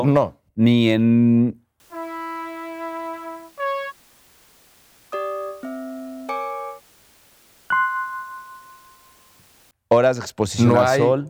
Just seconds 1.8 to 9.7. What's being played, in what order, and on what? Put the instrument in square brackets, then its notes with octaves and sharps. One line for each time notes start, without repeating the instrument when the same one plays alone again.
[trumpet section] E4
C#5
[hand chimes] G4 D5 D#6
C4 E5
A#4 C#5 G#5 D6 C#7
[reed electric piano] C6 F#6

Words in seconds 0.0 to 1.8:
No. Ni en